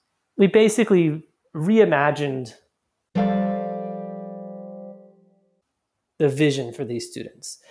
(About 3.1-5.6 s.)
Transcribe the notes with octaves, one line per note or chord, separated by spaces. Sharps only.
F3 G3 A4 D5 F5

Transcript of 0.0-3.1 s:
we basically reimagined